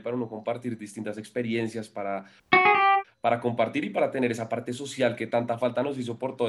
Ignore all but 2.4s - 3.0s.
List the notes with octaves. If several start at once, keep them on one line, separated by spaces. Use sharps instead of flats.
F#4
G#4
G4